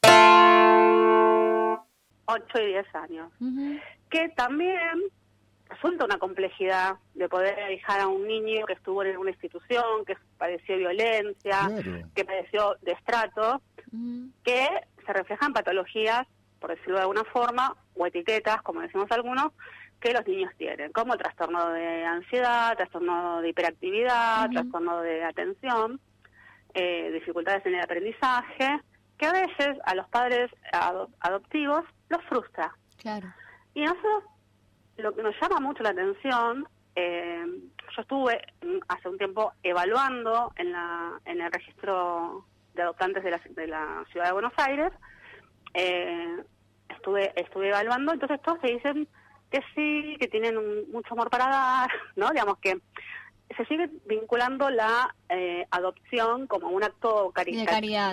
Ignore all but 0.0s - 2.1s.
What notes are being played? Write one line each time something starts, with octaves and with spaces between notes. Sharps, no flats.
A3 F4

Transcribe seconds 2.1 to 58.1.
8 y 10 años. Que también resulta una complejidad de poder dejar a un niño que estuvo en una institución, que padeció violencia, Claro. que padeció destrato, Ujú. que se reflejan patologías, por decirlo de alguna forma, o etiquetas, como decimos algunos, que los niños tienen, como trastorno de ansiedad, trastorno de hiperactividad, trastorno de atención, eh, dificultades en el aprendizaje, que a veces a los padres ado- adoptivos los frustra. Claro. Y nosotros, lo que nos llama mucho la atención, eh, yo estuve hace un tiempo evaluando en, la, en el registro de adoptantes de la, de la ciudad de Buenos Aires, eh, estuve estuve evaluando, entonces todos te dicen que sí, que tienen un- mucho amor para dar, ¿no? Digamos que se sigue vinculando la eh, adopción como un acto cari- De caridad.